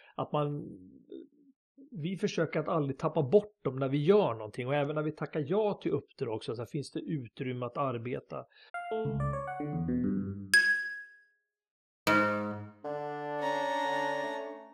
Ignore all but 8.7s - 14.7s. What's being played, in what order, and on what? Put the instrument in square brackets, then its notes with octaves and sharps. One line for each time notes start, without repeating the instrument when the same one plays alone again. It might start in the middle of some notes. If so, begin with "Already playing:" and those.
[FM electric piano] F5
A3
C#2
D5
C#5
F#5
D3
E2
B2
G2
G2
[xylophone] G#6
[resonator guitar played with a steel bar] G#2
[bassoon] D3 [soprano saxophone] D4
[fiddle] C#4 A#5
[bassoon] D3
A3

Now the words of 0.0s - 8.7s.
att man vi försöker att aldrig tappa bort dem när vi gör någonting och även när vi tackar ja till uppdrag så, finns det utrymme att arbeta